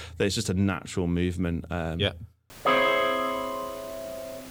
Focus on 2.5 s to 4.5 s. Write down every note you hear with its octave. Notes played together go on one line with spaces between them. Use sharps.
C4 E4 G#4 C5 C#5